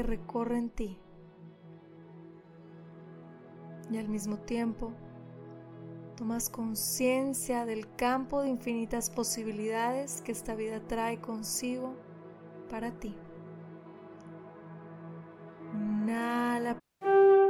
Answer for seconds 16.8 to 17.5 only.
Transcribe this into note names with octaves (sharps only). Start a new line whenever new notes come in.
G4